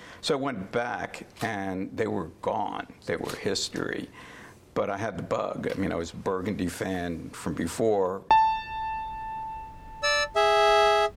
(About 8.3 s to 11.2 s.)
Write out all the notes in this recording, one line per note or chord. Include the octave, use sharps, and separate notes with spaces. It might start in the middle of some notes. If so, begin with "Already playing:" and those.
A5
D5 E6
G#4 E5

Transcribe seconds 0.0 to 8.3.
So I went back, and they were gone. They were history but I had the bug. I mean, I was a Burgundy fan from before.